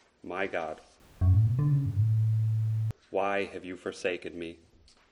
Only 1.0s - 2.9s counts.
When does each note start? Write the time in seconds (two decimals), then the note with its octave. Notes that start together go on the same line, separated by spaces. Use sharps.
1.21 F#2
1.33 A2
1.46 B2
1.59 D3
1.71 C#3
1.86 G2
1.96 A2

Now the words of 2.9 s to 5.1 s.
why have you forsaken me?